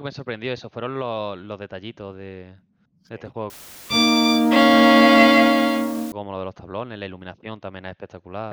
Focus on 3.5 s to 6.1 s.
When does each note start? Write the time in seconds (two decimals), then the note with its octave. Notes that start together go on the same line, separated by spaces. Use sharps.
3.91 A#3 D#4 D6
4.51 C#4 F5